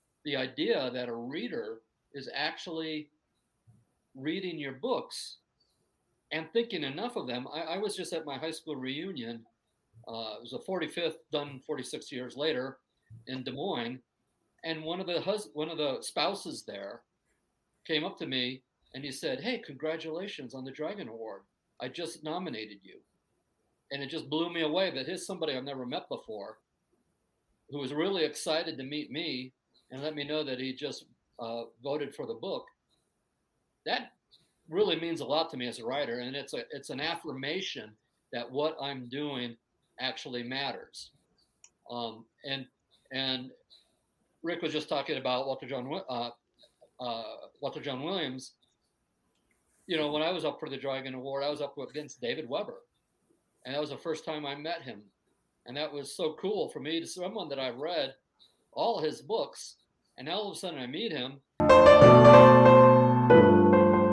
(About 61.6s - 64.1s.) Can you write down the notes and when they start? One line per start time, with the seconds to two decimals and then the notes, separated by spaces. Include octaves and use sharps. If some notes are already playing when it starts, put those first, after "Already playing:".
Already playing: F2 D3 F3 A3
61.69 C5
61.86 D5
62.01 B2 A3 D5
62.24 D5
62.33 C5
62.65 C5
63.30 G2 F3 A3 B4
63.73 C5
63.93 C5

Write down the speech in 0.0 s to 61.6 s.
the idea that a reader is actually reading your books and thinking enough of them. I, I was just at my high school reunion. Uh, it was a 45th, done 46 years later, in Des Moines, and one of the hus- one of the spouses there came up to me and he said, "Hey, congratulations on the Dragon Award! I just nominated you." And it just blew me away that here's somebody I've never met before, who was really excited to meet me and let me know that he just uh, voted for the book that really means a lot to me as a writer, and it's a it's an affirmation that what I'm doing actually matters. Um, and and Rick was just talking about Walter Jon uh, uh, Walter Jon Williams, you know, when I was up for the Dragon Award, I was up against David Weber, and that was the first time I met him, and that was so cool for me to someone that I've read all his books, and all of a sudden I meet him,